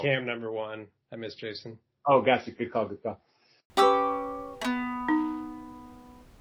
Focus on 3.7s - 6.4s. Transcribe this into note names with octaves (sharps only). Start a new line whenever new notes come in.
C#4 G4 B4 D6 E6
A3 B3
D#4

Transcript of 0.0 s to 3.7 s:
Cam number one. I missed Jason. Oh, gotcha. Good call. Good call.